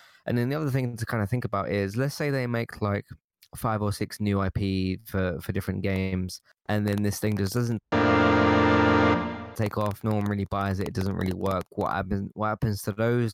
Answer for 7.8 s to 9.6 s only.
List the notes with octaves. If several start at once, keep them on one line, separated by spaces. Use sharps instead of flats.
F2 A2 A#3 D4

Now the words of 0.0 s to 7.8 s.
And then the other thing to kind of think about is let's say they make like five or six new IP for for different games, and then this thing just doesn't